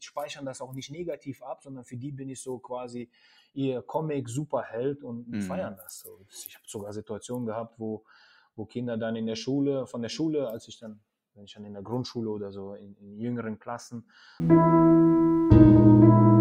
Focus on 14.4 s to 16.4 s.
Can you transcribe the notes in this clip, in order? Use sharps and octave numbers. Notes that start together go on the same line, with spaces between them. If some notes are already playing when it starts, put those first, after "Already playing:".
Already playing: E3 B3
E4
A#2 G#3 B3 D#4
D#4
E4